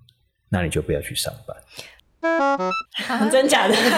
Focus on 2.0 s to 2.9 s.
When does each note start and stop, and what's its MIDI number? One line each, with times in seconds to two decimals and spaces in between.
2.24 2.39 64
2.39 2.55 61
2.59 2.70 54
2.71 2.80 88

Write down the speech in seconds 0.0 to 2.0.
那你就不要去上班。